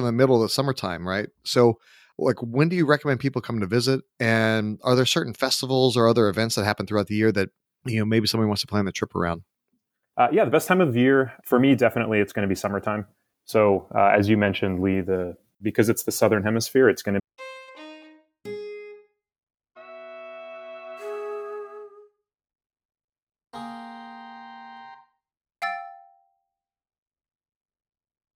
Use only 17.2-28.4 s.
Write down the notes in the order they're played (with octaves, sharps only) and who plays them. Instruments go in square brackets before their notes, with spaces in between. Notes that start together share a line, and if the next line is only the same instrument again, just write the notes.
[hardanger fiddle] C5
D#4
[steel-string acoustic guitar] G#4
[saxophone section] B2 F#4 E5
[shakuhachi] G#4
[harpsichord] A#3 G#4 [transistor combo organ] G5 A#5 C6
[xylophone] F5 G5 E6 A6